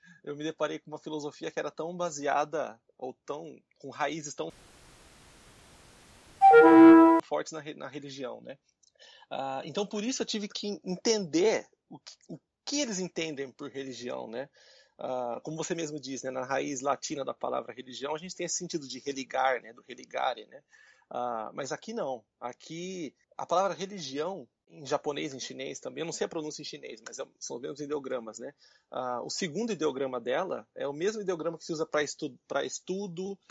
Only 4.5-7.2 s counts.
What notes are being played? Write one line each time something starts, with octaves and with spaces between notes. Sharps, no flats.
G5
A#4
E4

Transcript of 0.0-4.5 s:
eu me deparei com uma filosofia que era tão baseada ou tão com raízes tão